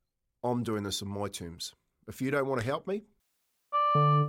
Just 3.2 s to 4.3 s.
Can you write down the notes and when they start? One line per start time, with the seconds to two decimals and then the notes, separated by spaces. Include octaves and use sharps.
3.73 D5
3.95 D3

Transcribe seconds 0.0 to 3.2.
I'm doing this on my terms. If you don't want to help me,